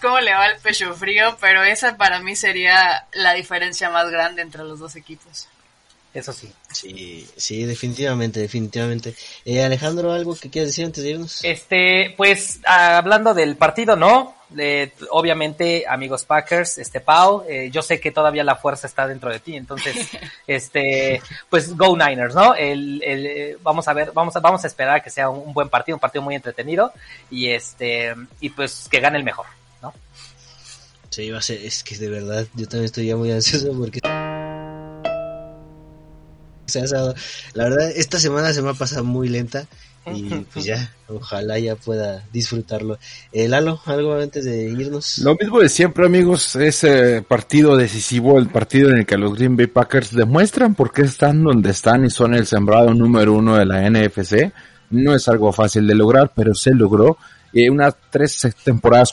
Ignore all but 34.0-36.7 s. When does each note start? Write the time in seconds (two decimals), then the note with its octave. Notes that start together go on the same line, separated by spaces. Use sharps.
34.05 D#3 D#4 G4 D#5
35.05 E5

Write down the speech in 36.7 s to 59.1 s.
se ha dado, la verdad, esta semana se me ha pasado muy lenta y pues ya, ojalá ya pueda disfrutarlo. Eh, Lalo, algo antes de irnos. Lo mismo de siempre, amigos, ese partido decisivo, el partido en el que los Green Bay Packers demuestran por qué están donde están y son el sembrado número uno de la NFC. No es algo fácil de lograr, pero se logró. Eh, unas tres temporadas